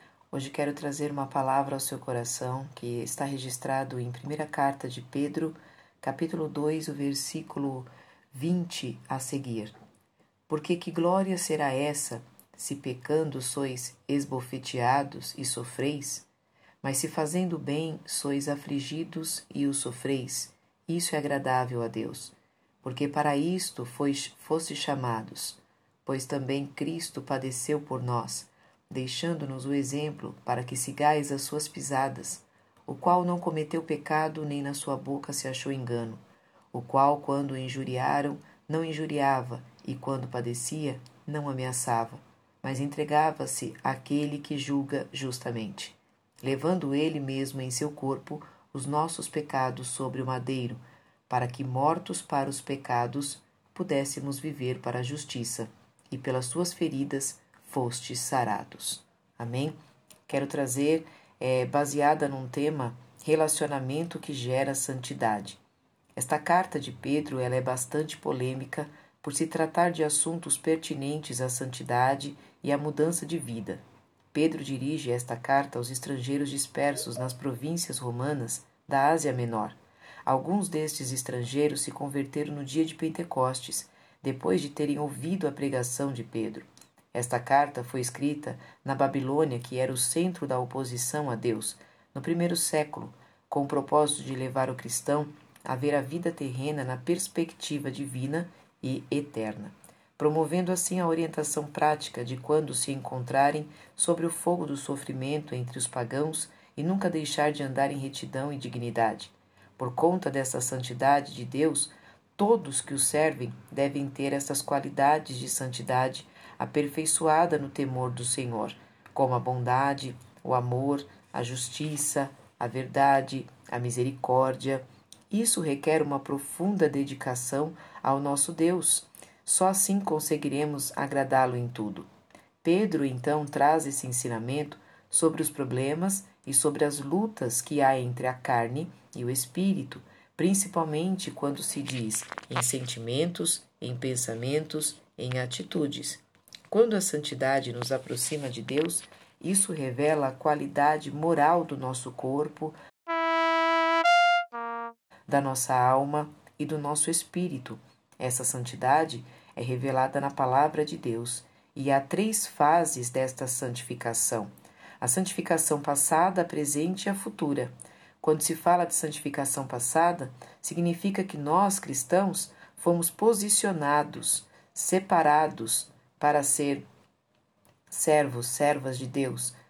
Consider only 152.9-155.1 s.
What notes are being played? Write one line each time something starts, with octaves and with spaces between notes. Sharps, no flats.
E4
F5
A#3